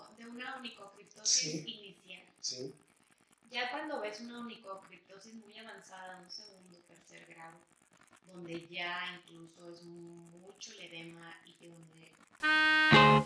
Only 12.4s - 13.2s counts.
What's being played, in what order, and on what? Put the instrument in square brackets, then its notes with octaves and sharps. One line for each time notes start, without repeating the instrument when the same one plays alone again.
[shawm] D#4
[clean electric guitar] D2 G#4 C5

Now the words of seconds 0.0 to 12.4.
de una onicocriptosis Sí. inicial. ¿sí? Ya cuando ves una onicocriptosis muy avanzada, un segundo, tercer grado, donde ya incluso es mucho el edema y donde